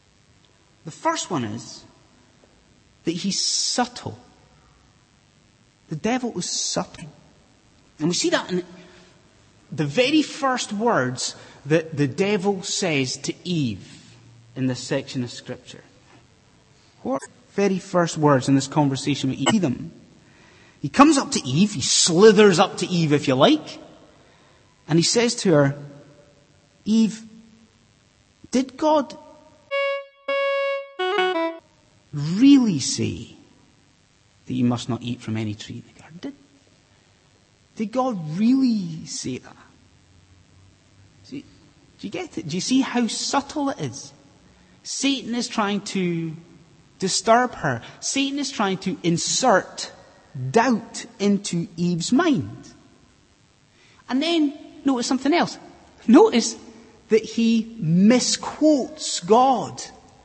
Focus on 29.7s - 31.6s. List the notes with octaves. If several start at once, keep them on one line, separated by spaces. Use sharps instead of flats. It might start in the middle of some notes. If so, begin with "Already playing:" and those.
Already playing: C#5
C#5
F#4
G#4
F#4
E4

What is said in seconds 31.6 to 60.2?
really say that you must not eat from any tree in the garden? Did, did God really say that? Do you get it? Do you see how subtle it is? Satan is trying to disturb her. Satan is trying to insert doubt into Eve's mind. And then notice something else. Notice that he misquotes God